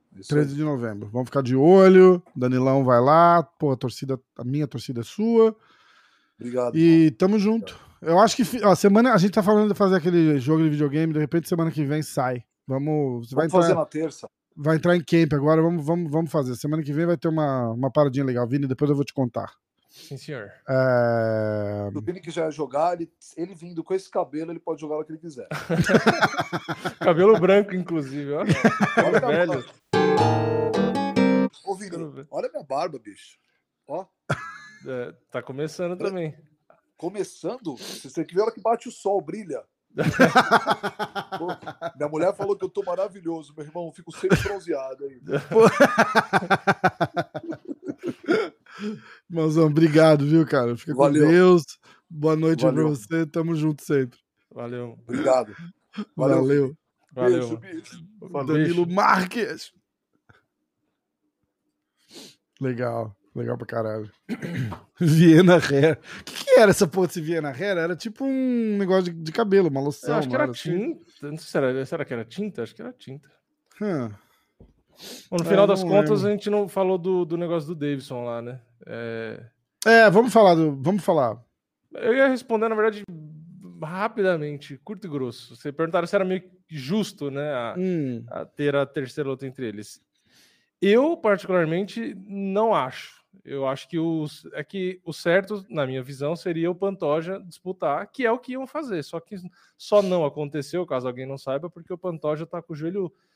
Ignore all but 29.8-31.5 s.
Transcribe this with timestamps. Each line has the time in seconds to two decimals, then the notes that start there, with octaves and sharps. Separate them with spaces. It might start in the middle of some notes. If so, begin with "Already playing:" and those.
29.93 C3 D#3 F#3 C#4 G4 A4
30.17 D#2 A2 C#3 A#4 D#5 A5
30.74 D#2 E3 G3
30.95 C#4
31.16 D2 G3 C4 A#4